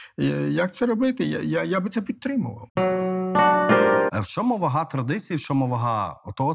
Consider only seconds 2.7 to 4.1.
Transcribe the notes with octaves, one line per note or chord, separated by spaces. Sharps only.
F#3
D4 F#4
F4 G4 A#4 C5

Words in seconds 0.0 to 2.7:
е, як це робити. Я, я, я би це підтримував.